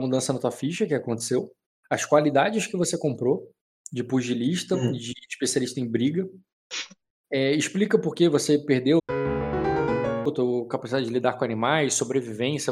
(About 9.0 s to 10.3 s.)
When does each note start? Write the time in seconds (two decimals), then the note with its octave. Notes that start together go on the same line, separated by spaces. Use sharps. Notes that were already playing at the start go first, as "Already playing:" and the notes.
9.09 C#3 B4
9.25 D2
9.41 D3
9.53 E3 F#4
9.64 G4
9.72 C#3 A#4
9.88 A#2 B4
10.04 A#3 C#5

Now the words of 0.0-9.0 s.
mudança na tua ficha que aconteceu. as qualidades que você comprou de pugilista, uhum. de especialista em briga. É, explica por que você perdeu